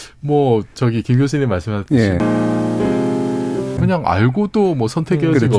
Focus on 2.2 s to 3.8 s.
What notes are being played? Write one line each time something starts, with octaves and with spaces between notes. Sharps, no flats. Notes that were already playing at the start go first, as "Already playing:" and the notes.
Already playing: A#2 F3 G#3 D#4
C3 F3 G#3
C3 G3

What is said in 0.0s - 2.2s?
뭐 저기 김 교수님 말씀하셨듯이 예.